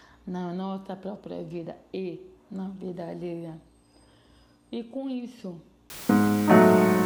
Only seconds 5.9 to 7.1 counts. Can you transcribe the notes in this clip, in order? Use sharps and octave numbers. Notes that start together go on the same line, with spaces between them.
G#2
F#3 A3 D#4